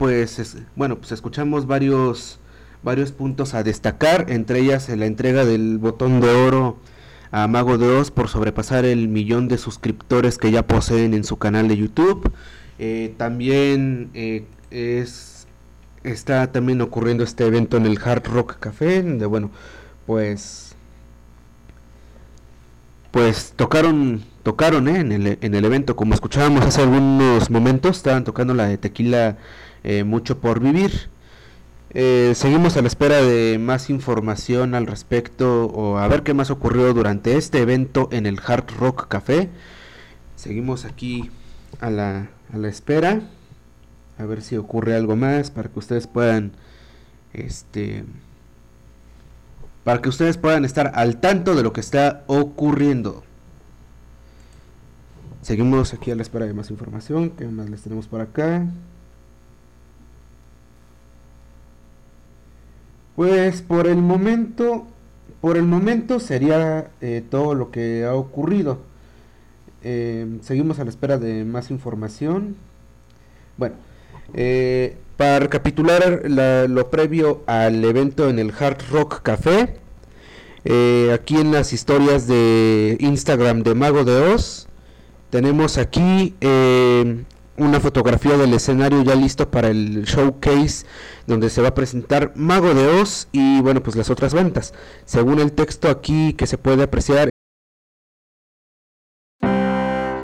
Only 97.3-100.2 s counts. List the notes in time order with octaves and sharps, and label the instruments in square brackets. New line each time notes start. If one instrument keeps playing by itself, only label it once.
[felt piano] C2 [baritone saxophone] C4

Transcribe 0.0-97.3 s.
pues, es- bueno, pues escuchamos varios, varios puntos a destacar, entre ellas la entrega del botón de oro a Mago de Oz por sobrepasar el millón de suscriptores que ya poseen en su canal de YouTube. Eh, también eh, es está también ocurriendo este evento en el Hard Rock Café, donde bueno, pues pues tocaron tocaron ¿eh? en, el, en el evento como escuchábamos hace algunos momentos estaban tocando la de tequila eh, mucho por vivir Eh, seguimos a la espera de más información al respecto o a ver qué más ocurrió durante este evento en el Hard Rock Café seguimos aquí a la, a la espera a ver si ocurre algo más para que ustedes puedan este para que ustedes puedan estar al tanto de lo que está ocurriendo. Seguimos aquí a la espera de más información. ¿Qué más les tenemos por acá? Pues por el momento, por el momento sería eh, todo lo que ha ocurrido. Eh, seguimos a la espera de más información. Bueno, eh, para recapitular la- lo previo al evento en el Hard Rock Café, eh, aquí en las historias de Instagram de Mago de Oz, tenemos aquí eh, una fotografía del escenario ya listo para el showcase donde se va a presentar Mago de Oz y bueno pues las otras ventas. Según el texto aquí que se puede apreciar